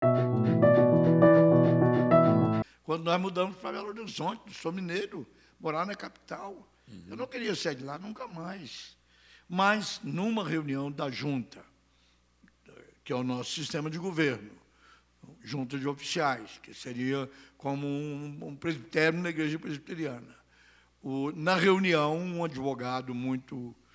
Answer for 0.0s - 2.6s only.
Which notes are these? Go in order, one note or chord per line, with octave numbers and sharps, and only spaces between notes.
B2 E5
B2
A2
E3
B2 D5
B2
E3
E3
E3 D5
E3
B2
B2
B2
B2
E3 E5
A2
A2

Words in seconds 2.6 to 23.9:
quando nós mudamos para Belo Horizonte, sou mineiro, morar na capital. Eu não queria sair de lá nunca mais. Mas, numa reunião da junta, que é o nosso sistema de governo, junta de oficiais, que seria como um, um presbitério na igreja presbiteriana. O, na reunião, um advogado muito